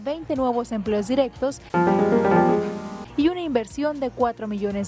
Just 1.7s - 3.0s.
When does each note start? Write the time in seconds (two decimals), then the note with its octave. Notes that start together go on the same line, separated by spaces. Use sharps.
1.74 F3
1.87 G3
1.99 G#3
2.12 A#3
2.25 G3
2.31 F3
2.36 G3
2.49 G#3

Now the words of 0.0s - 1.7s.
20 nuevos empleos directos